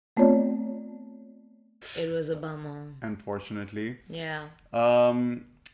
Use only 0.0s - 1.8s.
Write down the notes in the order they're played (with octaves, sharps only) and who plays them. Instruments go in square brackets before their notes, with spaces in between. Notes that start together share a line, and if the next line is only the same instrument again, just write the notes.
[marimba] A3 B3 C4 F4 C#5 D5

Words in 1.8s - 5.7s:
it was a bummer. unfortunately. Yeah. Um,